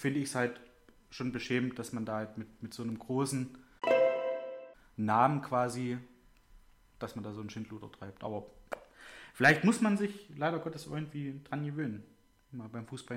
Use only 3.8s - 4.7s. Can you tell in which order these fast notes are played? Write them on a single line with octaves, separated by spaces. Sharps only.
B5 E5 C5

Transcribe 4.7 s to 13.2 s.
Namen quasi, dass man da so einen Schindluder treibt. Aber vielleicht muss man sich leider Gottes irgendwie dran gewöhnen. Mal beim Fußball